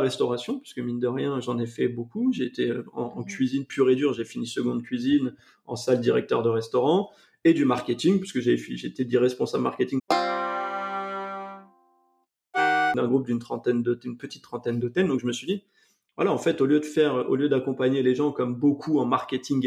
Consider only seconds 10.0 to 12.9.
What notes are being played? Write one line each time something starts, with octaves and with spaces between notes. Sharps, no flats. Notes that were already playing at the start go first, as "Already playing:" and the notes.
G3 C4 F4
D#3 G4 F#5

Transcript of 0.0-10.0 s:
restauration, puisque mine de rien j'en ai fait beaucoup. J'ai été euh, en, cuisine pure et dure, j'ai fini seconde cuisine en salle directeur de restaurant et du marketing, puisque j'étais dit responsable marketing